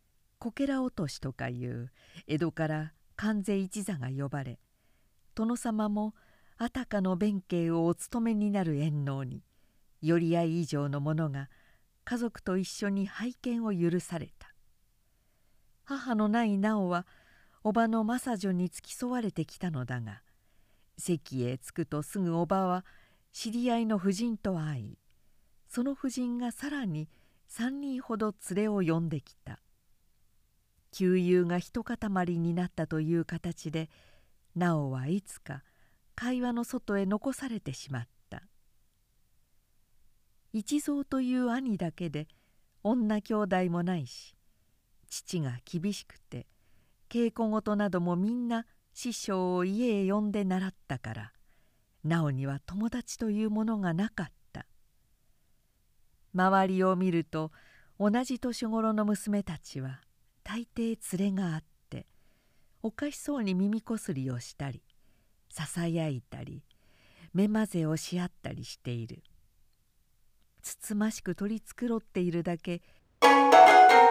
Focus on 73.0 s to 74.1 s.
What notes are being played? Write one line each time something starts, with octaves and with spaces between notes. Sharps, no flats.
C#4 B4 C#6
C3 E3 E4 F#5
F4 G#4 F5 F#5
B3 C4 A#4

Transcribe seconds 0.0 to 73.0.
こけら落としとかいう江戸から関税一座が呼ばれ殿様もあたかの弁慶をお務めになる縁能に寄り合い以上の者が家族と一緒に拝見を許された。母のない直はおばの正女に付き添われてきたのだが席へ着くとすぐおばは知り合いの婦人と会いその婦人がさらに 3人ほど連れを呼んできた。旧友が一塊になったという形で直はいつか会話の外へ残されてしまった。一蔵という兄だけで女兄弟もないし父が厳しくて稽古事などもみんな師匠を家へ呼んで習ったから直には友達というものがなかった。周りを見ると同じ年頃の娘たちは大抵連れがあっておかしそうに耳こすりをしたりささやいたり目混ぜをし合ったりしている。つつましく取り繕っているだけ